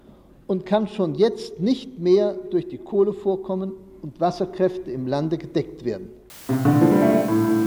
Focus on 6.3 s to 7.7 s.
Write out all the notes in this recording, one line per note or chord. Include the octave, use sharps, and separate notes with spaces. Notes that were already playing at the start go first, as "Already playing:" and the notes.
C3
D3
F3
G3
A3
A3
A2
A2